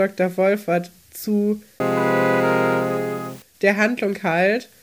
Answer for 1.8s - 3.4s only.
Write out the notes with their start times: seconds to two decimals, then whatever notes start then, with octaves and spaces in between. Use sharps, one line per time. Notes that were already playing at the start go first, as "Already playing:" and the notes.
Already playing: C3 F3 G#3
1.97 B4
2.42 A#4
2.87 G#4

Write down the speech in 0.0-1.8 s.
Dr. Wolfert, zu